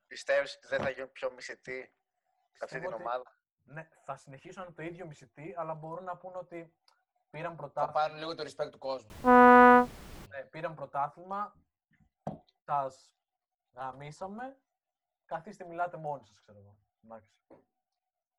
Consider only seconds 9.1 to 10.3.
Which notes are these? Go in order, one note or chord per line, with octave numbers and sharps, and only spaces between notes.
B3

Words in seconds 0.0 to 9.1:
Πιστεύεις ότι δεν θα γίνουν πιο μισητοί σε αυτή Πιστεύω την ότι- ομάδα; Ναι, θα συνεχίσουν να είναι το ίδιο μισητή, αλλά μπορούν να πούν ότι πήραν Θα πρωτάθλημα. πάρουν λίγο το respect του κόσμου.